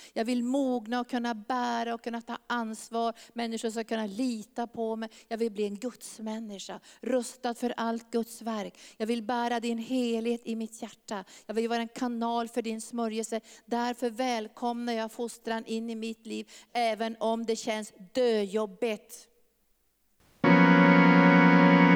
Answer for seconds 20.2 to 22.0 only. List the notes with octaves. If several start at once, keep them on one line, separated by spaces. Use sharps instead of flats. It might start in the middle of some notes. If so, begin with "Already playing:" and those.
F3 F#3 A#3 B3 C#4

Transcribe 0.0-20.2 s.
Jag vill mogna och kunna bära och kunna ta ansvar. Människor ska kunna lita på mig. Jag vill bli en Guds människa, rustad för allt Guds verk. Jag vill bära din helhet i mitt hjärta. Jag vill vara en kanal för din smörjelse. Därför välkomnar jag fostran in i mitt liv, även om det känns döjobbigt.